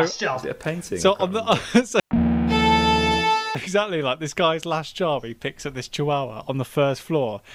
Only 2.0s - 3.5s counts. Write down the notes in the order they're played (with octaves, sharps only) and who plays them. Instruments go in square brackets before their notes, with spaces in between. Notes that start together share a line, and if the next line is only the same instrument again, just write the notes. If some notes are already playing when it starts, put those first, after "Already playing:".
[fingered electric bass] D#2 F3 A#3
[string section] A4